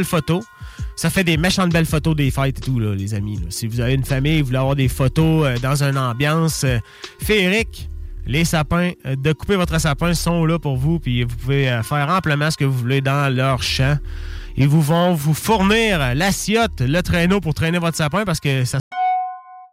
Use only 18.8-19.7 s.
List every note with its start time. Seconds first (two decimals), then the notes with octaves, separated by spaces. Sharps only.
18.92 F#5 C6 F#6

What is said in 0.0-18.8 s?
photos. Ça fait des méchantes belles photos des fêtes et tout, les amis. Si vous avez une famille, vous voulez avoir des photos euh, dans une ambiance euh, féerique, les sapins, euh, de couper votre sapin sont là pour vous, puis vous pouvez faire amplement ce que vous voulez dans leur champ. Ils vous vont vous fournir l'assiette, le traîneau pour traîner votre sapin parce que ça